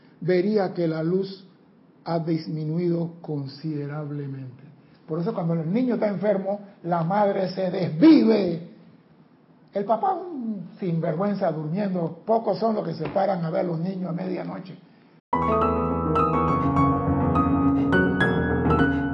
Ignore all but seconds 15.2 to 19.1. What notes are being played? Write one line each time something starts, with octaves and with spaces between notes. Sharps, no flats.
E2 B5
C#6
A3 D#6
E2 E6
E2
E2
D#3
E6
E2 D#6
E2 C#6
F#1 C#6
C#3
F#1 C#6
C#3
F#1
E2
C#3 D#6
C#3
C#3
E1
F#3 F#6
F#3
E1 G#6
E1
E1
D#2
E6
C#3 F#6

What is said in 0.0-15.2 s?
vería que la luz ha disminuido considerablemente. Por eso cuando el niño está enfermo, la madre se desvive. El papá, sin vergüenza, durmiendo, pocos son los que se paran a ver a los niños a medianoche.